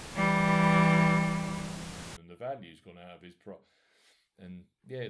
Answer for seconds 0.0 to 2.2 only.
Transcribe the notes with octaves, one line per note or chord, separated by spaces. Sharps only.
E3 G3